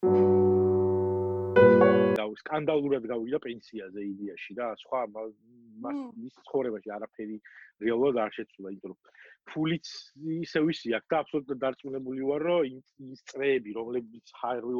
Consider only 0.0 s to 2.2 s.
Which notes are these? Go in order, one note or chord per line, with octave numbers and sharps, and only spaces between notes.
G2 F#3
A#2 G3 B4
C#5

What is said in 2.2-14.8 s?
გაუ სკანდალურად გავიდა პენსიაზე იდეაში და სხვა მის ცხოვრებაში არაფერი რეალურად არ შეცვლა იმიტომ რომ ფულიც ისე ვისი აქვს და აბსოლუტურად დარწმუნებული ვარ რომ ის წრეები რომლებიც ჰარვი